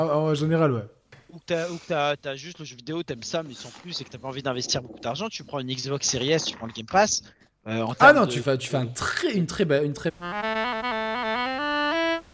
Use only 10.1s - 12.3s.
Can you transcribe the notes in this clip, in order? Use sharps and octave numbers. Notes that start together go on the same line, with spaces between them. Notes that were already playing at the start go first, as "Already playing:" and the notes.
F3
G#3
A3
A3
B3
A3
B3
A3
B3
A3
B3
C4
D4
E4